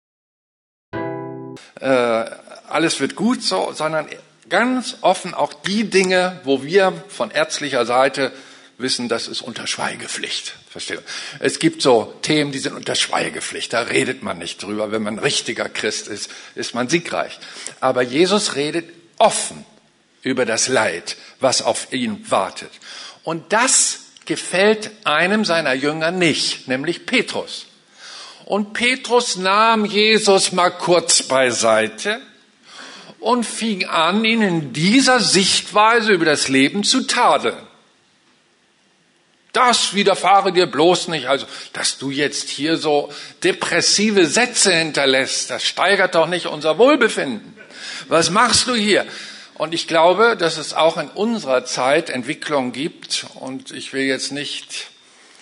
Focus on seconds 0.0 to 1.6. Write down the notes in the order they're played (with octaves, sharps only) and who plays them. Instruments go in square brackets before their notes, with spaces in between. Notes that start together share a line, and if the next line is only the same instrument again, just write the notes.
[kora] C3 E3 B4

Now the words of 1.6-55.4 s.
äh, alles wird gut so, sondern ganz offen auch die Dinge, wo wir von ärztlicher Seite wissen, das ist unter Schweigepflicht. Verstehe. Es gibt so Themen, die sind unter Schweigepflicht. Da redet man nicht drüber. Wenn man richtiger Christ ist, ist man siegreich. Aber Jesus redet offen über das Leid, was auf ihn wartet. Und das gefällt einem seiner Jünger nicht, nämlich Petrus. Und Petrus nahm Jesus mal kurz beiseite und fing an, ihn in dieser Sichtweise über das Leben zu tadeln. Das widerfahre dir bloß nicht. Also, dass du jetzt hier so depressive Sätze hinterlässt, das steigert doch nicht unser Wohlbefinden. Was machst du hier? Und ich glaube, dass es auch in unserer Zeit Entwicklung gibt. Und ich will jetzt nicht